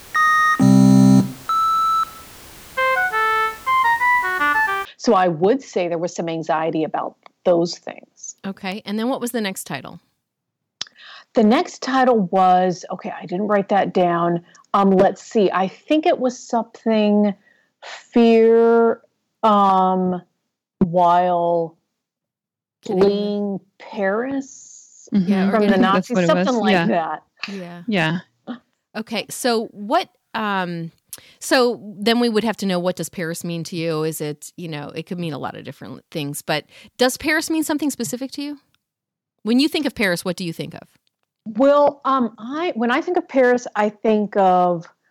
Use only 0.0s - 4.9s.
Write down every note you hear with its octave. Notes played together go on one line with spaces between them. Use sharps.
D#6 A#6
C3 G3 C4
E6
C5
F#5
A4
C6
A#5
B5
F#4
D4
A5
G4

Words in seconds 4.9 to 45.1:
So I would say there was some anxiety about those things. Okay. And then what was the next title? The next title was okay, I didn't write that down. Um, let's see. I think it was something fear um, while fleeing Paris Mhm. Yeah, from the getting- Nazis, something like yeah. that. Yeah. Yeah. Okay. So what um so then we would have to know what does Paris mean to you? Is it, you know, it could mean a lot of different things, but does Paris mean something specific to you? When you think of Paris, what do you think of? Well, um, I when I think of Paris, I think of